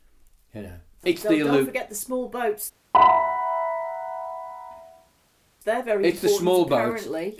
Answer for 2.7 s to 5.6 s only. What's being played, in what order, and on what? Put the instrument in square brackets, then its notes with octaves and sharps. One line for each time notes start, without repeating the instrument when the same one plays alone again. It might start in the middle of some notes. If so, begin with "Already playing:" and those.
[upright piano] E5 F#5 A#5 B5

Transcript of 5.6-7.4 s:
They're very it's the small boats, apparently.